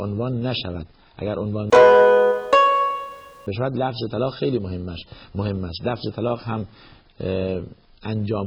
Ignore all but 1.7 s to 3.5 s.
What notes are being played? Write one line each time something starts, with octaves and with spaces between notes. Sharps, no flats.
B2 G#3 B3 B4
C#5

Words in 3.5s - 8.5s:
بشود لفظ طلاق خیلی مهم است مهم است. لفظ طلاق هم انجام